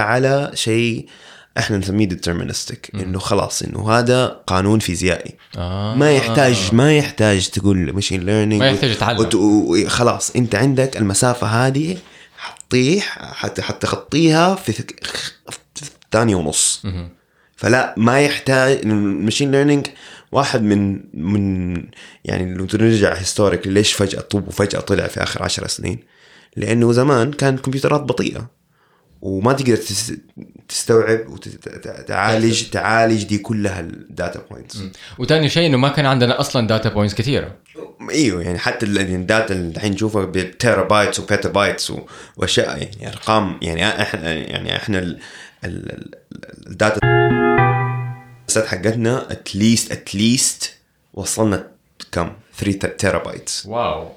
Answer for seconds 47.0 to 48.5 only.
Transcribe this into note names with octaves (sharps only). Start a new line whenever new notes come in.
B2 F4 G#4
B3 F4 G#4
B2 G4 B4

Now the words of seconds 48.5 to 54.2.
set حقتنا at least at least وصلنا كم؟ 3 terabytes wow.